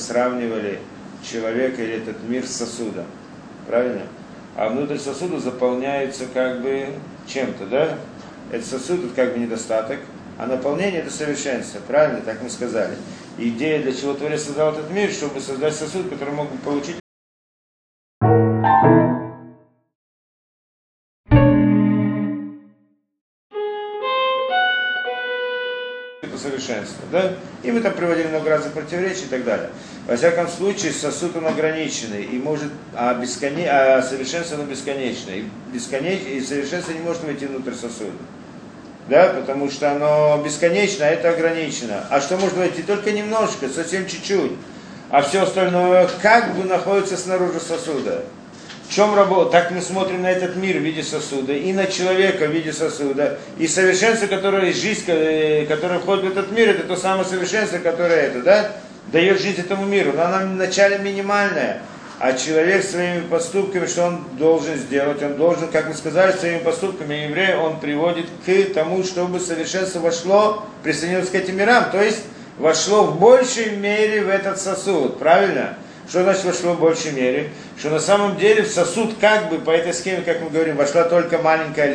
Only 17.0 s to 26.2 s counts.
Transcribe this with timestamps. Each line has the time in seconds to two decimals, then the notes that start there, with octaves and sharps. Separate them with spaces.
18.21 A2 F#4 A#4
18.64 G5 A5 A#5 C6
18.82 B2 E3 D#4 E4 A4
21.31 B2 G#3 D4 C#5
23.53 G#4
24.02 C5
24.51 F#5
25.07 B4